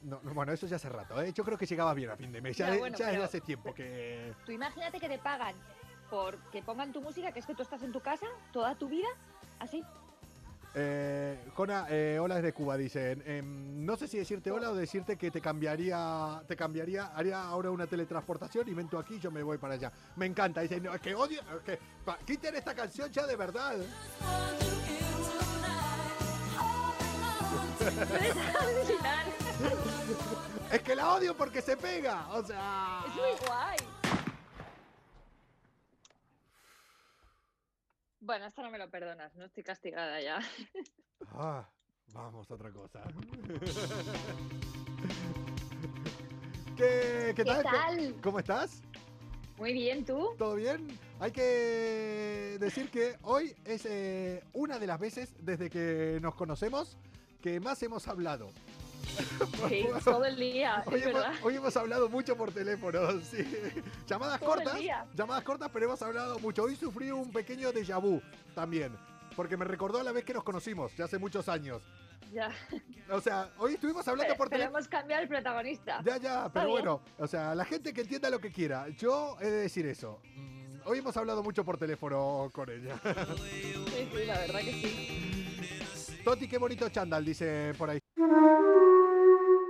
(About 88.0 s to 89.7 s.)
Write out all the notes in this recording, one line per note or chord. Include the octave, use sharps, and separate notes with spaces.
E4
D#4
G4
F#4